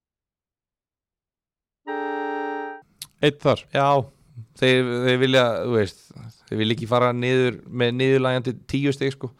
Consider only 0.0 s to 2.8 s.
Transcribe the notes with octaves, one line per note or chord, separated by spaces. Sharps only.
D4 G#4 A4 G5 A#5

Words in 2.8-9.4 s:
Eitt þar. Já, þeir, þeir vilja, þú veist Þeir vilja ekki fara niður með niðurlægjandi tíu stig sko.